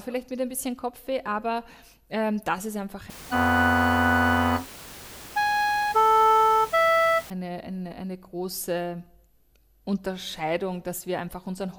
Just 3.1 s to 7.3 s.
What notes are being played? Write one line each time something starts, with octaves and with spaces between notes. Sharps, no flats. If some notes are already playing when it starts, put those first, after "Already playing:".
F2 B3 F#6
G#5
A4
E5